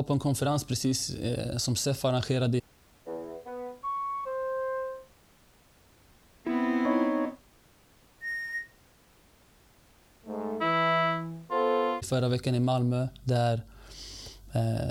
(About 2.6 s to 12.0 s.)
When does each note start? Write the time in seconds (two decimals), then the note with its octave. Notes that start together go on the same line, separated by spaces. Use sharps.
3.06 E2
3.46 B3
3.84 C#6
4.25 C5
6.46 B3 C4 E4
6.85 D#4 C#5
8.21 A#6
10.25 G#2 A3
10.61 E3 E4
11.51 B3 F4 A4 C5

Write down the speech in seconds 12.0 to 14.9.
förra veckan i Malmö där eh,